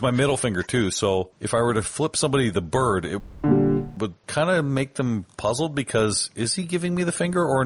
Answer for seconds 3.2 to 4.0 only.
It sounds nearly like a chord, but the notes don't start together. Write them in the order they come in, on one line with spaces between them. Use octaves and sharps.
D3 A#2 G3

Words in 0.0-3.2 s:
my middle finger too, so if I were to flip somebody the bird, it